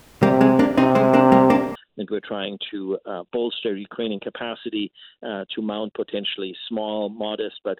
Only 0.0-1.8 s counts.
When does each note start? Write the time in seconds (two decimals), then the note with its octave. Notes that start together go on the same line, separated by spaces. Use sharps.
0.23 C3 G3 A#3
0.41 G#3 C4
0.59 A#3 D4
0.77 C3 C4 D#4
0.95 G#3 C4
1.13 A#3 D4
1.32 G3 A#3
1.50 A#3 D4